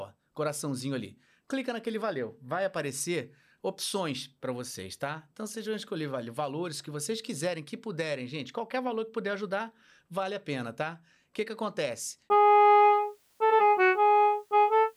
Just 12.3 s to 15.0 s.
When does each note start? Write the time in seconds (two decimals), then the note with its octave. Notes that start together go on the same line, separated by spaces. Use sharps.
12.31 G#4
13.41 A4
13.51 A4
13.60 G#4
13.78 F#4
13.97 G#4
14.52 G#4
14.71 A4